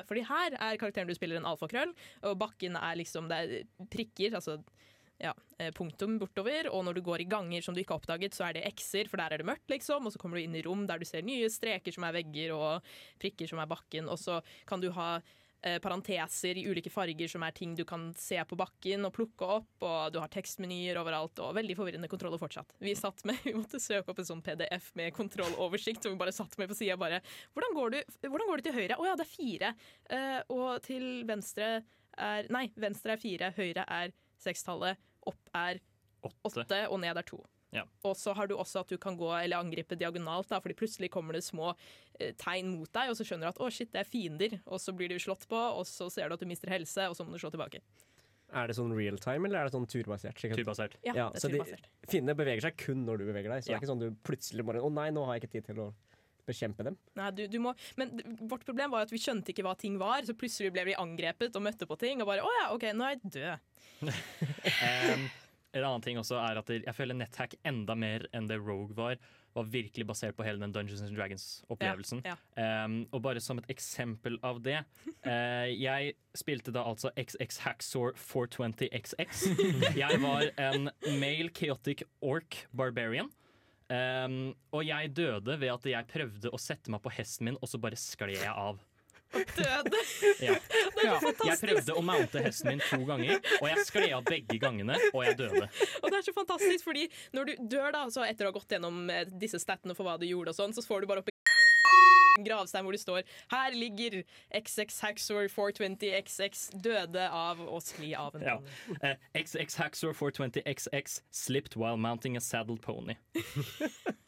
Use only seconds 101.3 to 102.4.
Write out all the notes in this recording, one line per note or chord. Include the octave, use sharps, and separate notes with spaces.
A#6
C#6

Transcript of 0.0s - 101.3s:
Fordi her er karakteren du spiller en alfakrøll, og bakken er liksom det er prikker, altså ja, eh, punktum bortover. Og når du går i ganger som du ikke har oppdaget, så er det x-er, for der er det mørkt, liksom. Og så kommer du inn i rom der du ser nye streker som er vegger, og prikker som er bakken. Og så kan du ha parenteser i ulike farger som er ting du kan se på bakken og plukke opp, og du har tekstmenyer overalt, og veldig forvirrende kontroller fortsatt. Vi satt med, vi måtte søke opp en sånn PDF med kontrolloversikt som vi bare satt med på sida bare hvordan går, du, hvordan går du, til høyre? Å ja, det er fire. Uh, og til venstre er Nei, venstre er fire, høyre er sekstallet, opp er åtte, og ned er to. Ja. Og så har du også at du kan gå eller angripe diagonalt, da, fordi plutselig kommer det små eh, tegn mot deg, og så skjønner du at å shit, det er fiender, og så blir du slått på, og så ser du at du mister helse, og så må du slå tilbake. Er det sånn real time, eller er det sånn turbasert? Turbasert. Ja, Ja, det er så de, turbasert. fiendene beveger seg kun når du beveger deg. Så det er ikke sånn du plutselig bare Å nei, nå har jeg ikke tid til å bekjempe dem. Nei, du, du må, men vårt problem var at vi skjønte ikke hva ting var, så plutselig ble vi angrepet og møtte på ting, og bare å ja, OK, nå er jeg død. Um, en annen ting også er at jeg føler NetHack enda mer enn det Rogue var, var virkelig basert på hele den Dungeons and Dragons-opplevelsen. Ja, Um, og bare som et eksempel av det uh, Jeg spilte da altså XX Hacksaw 420XX. Jeg var en male chaotic orc barbarian. Um, og jeg døde ved at jeg prøvde å sette meg på hesten min, og så bare skled jeg av. Døde! Ja. Ja. Jeg prøvde å mounte hesten min to ganger, og jeg skled av begge gangene, og jeg døde. Og det er så fantastisk, fordi når du dør, da, så etter å ha gått gjennom eh, disse statene for hva du gjorde, og sånn, så får du bare opp